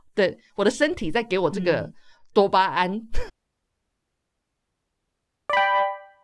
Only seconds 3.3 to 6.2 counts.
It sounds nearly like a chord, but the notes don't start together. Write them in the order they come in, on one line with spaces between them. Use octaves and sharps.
D5 B5 G5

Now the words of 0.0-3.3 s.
对，我的身体在给我这个多巴胺。